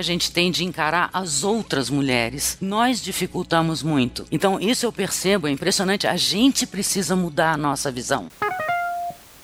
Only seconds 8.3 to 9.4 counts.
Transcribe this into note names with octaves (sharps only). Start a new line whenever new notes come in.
G#4
F#5
D#5
F5